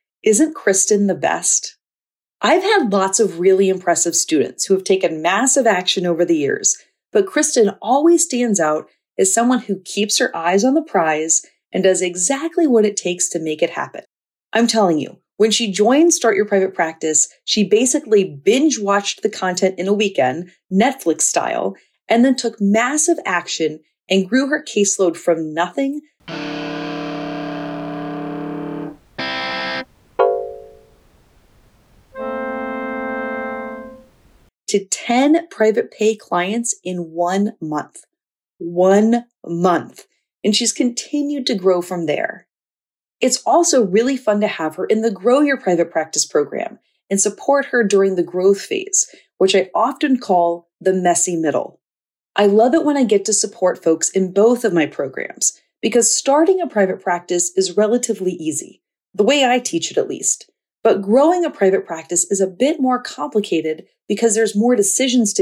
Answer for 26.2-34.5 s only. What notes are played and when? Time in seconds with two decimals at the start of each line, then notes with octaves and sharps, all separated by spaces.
26.29 E3 D4
29.19 C4 E4
30.19 G4 A4 B4 C#5 F5
32.15 F2 A3 A#3 C4 C5